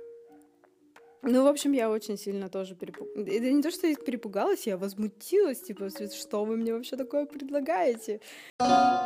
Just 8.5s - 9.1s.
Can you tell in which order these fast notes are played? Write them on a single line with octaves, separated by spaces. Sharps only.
B3 C#4 F4